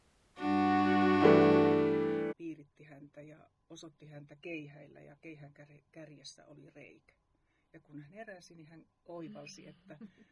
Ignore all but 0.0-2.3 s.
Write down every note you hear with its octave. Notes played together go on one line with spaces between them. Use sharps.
G2 D4 F#4
E3 G3 A3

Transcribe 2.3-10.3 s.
piiritti häntä ja osoitti häntä keihäillä ja keihän kär- kärjessä oli reikä. Ja kun hän heräsi, niin hän oivalsi, että